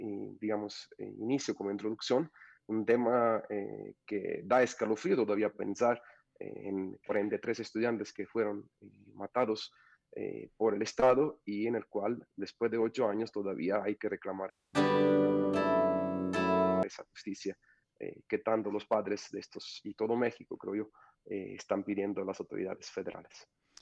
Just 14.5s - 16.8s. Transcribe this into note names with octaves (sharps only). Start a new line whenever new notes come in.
F#2 D3 G3 B3 D4 G4
A3 E4 A4
F#2 A3 E4 A4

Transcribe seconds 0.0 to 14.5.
digamos, eh, inicio, como introducción, un tema eh, que da escalofrío todavía pensar en 43 estudiantes que fueron matados por el Estado y en el cual después de ocho años todavía hay que reclamar